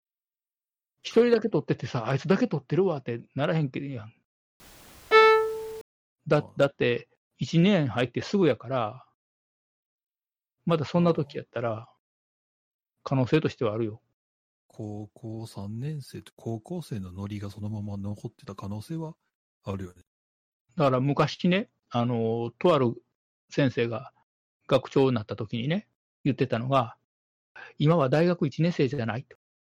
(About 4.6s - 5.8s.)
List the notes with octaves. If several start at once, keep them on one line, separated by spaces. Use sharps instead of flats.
A4